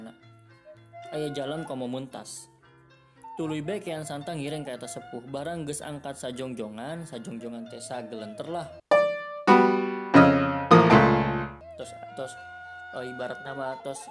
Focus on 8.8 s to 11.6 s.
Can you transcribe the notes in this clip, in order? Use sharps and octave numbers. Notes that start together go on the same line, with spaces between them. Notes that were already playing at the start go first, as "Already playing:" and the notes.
D5
G3 B3 F#4
F2 C#3 C#4 D#5 E6 F6
A1 F3 A#3 D#6
C#2 A#2 A3 A5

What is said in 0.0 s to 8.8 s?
nak. Ayah jalan kamu muntas. Tuluy baik kian santang ngiring ke atas sepuh barang ges angkat sajongjongan sajongjongan tesa gelenter lah